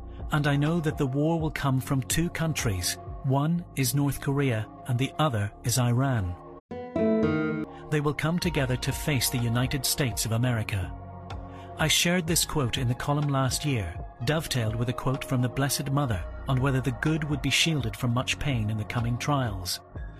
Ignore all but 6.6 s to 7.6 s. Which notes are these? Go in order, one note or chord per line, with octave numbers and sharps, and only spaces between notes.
B3
A3 E4
D#3